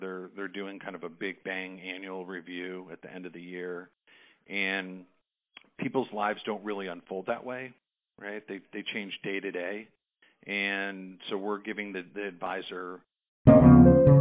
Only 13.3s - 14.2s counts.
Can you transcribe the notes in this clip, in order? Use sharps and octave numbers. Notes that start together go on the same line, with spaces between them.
C3 A#3 C#4 D#5
D#2 C#3 F3 B3
C5
C#3